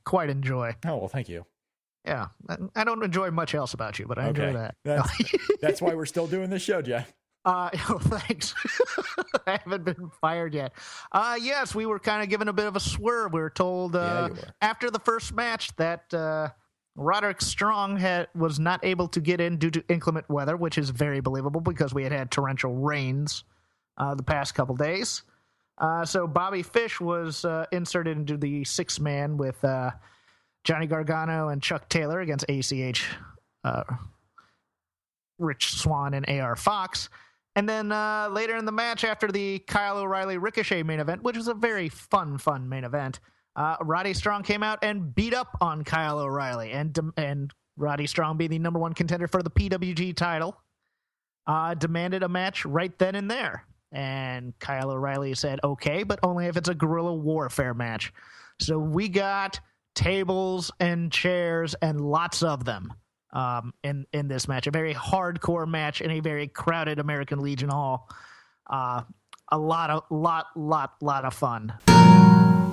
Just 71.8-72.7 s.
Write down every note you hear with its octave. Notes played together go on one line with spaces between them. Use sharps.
G2 A#2 C#3 F3 F#3 A#3 A#4